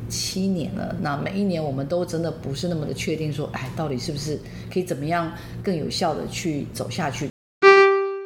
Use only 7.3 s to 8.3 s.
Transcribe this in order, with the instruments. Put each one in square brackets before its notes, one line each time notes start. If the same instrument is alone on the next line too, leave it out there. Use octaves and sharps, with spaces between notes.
[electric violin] G4